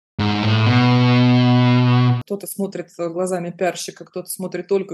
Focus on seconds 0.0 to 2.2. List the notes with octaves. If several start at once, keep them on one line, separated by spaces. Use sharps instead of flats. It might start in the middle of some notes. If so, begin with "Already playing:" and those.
G#2
A2
B2